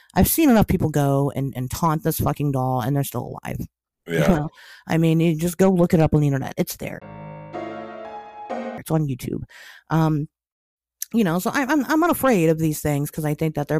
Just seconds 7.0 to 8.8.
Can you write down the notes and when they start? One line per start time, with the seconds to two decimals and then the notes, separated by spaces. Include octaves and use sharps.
7.01 G#1
7.53 A3 E4 F4 C#5 D#5 F5
8.05 G#5
8.49 A3 A#3 C5 D#5 F#5 G5